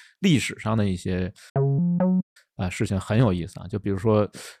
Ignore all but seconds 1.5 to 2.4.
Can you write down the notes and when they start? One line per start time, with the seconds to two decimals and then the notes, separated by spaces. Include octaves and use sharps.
1.56 C#3
1.78 F3
2.00 F#3